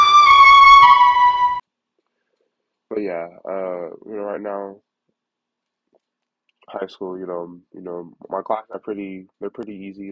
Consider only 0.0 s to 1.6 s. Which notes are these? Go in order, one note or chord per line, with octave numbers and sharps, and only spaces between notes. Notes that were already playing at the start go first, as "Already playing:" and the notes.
Already playing: D6
C#6
B5